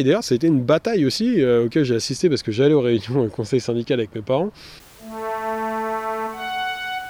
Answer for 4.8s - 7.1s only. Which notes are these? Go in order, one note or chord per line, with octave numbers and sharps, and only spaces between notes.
A3
F#5